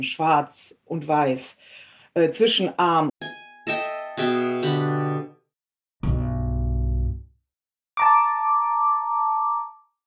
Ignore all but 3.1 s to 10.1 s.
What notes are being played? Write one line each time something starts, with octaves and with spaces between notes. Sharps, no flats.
G#5
A4 D#5 E5 G5
B2 G#4 E5 G5
D3 G4 B5
B1 G2
A5 A#5 D6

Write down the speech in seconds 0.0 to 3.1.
Schwarz und Weiß, äh, zwischen Arm